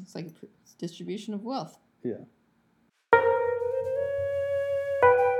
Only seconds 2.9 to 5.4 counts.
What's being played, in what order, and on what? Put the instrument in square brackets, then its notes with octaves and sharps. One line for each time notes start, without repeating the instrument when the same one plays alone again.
[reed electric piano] A#4 [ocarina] C5
[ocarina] B4
B4
C5
C5
C#5
[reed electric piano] B4 [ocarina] G5
[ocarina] G5